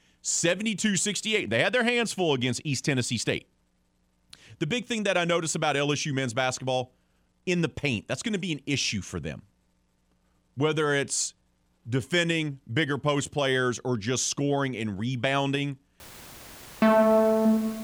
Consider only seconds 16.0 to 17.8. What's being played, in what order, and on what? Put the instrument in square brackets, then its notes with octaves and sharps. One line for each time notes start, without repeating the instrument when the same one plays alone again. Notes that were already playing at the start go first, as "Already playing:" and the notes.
[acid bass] A3